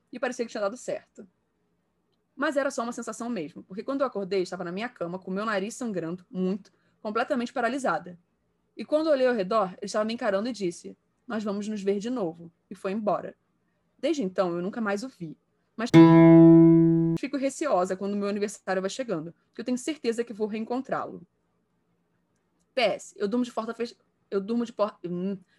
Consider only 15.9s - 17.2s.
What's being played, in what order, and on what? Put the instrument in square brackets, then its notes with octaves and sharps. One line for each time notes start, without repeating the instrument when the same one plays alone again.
[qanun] E3